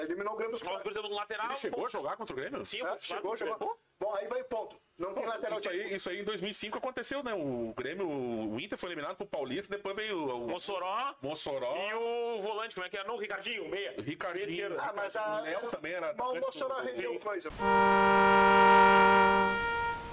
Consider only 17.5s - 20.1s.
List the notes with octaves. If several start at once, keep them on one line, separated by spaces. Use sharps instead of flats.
G3 A#4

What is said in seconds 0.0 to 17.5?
Aí eliminou o Grêmio dos Nós, por exemplo, no lateral. Ele chegou a jogar contra o Grêmio? Sim, É, chegou, chegou. Bom, aí vai o ponto. Não tem lateral Isso direito. aí, isso aí em 2005 aconteceu, né? O Grêmio, o Inter foi eliminado pro Paulista, depois veio o Mossoró Mossoró, e o volante, como é que era? Não, o Ricardinho, o meia. o Ricardinho. Ah, mas a... O Léo também era. Mas o Mossoró rendeu coisa.